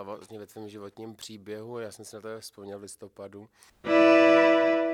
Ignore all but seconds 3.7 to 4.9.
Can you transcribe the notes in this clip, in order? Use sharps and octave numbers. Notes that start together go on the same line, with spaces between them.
E4 B4 D5